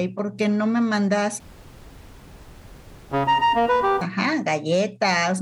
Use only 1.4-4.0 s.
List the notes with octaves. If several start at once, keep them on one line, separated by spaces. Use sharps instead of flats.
C#3
A#5
A#5
A#3
B4
G4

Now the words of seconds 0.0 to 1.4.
¿y por qué no me mandas,